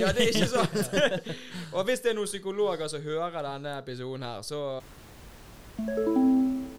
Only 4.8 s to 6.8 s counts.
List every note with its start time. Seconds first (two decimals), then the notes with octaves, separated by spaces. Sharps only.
5.79 A3
5.88 C#5
5.97 A4
6.06 E4
6.16 C4